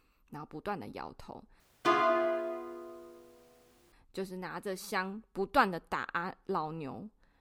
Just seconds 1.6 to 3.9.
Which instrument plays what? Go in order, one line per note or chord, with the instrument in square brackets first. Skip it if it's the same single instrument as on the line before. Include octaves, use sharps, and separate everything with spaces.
[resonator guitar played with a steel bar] B3 F4 G#4 E5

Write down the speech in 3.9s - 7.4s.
就是拿着香不断的打老牛。